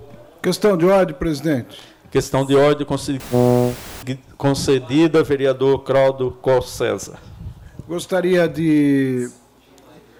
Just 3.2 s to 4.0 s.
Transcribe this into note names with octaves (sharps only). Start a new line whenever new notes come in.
B2